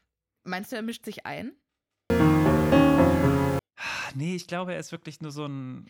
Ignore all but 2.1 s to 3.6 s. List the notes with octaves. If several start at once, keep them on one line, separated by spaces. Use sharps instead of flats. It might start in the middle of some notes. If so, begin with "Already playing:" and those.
Already playing: F2 A#3
D#3
D#2
D#3 C#4
F2
C#3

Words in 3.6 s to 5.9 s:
Nee, ich glaube, er ist wirklich nur so ein.